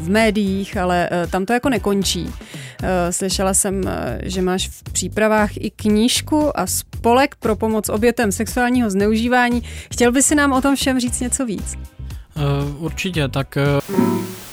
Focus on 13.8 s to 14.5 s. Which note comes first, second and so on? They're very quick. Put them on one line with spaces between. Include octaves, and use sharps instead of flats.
G3 F#3 A2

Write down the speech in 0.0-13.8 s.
v médiích, ale tam to jako nekončí. Slyšela jsem, že máš v přípravách i knížku a spolek pro pomoc obětem sexuálního zneužívání. Chtěl by si nám o tom všem říct něco víc? Uh, určitě, tak